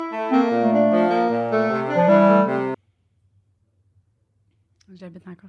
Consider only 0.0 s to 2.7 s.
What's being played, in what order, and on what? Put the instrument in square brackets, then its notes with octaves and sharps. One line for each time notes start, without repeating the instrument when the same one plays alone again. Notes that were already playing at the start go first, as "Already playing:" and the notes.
Already playing: [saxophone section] E4
A3
[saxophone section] A#3 [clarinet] C4
[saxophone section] A#2
[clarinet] A3
[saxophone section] D4
F3
A#3
A#2
A3
C3
D4
[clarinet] F3
[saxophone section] E3 [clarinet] G3
[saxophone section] A3
C3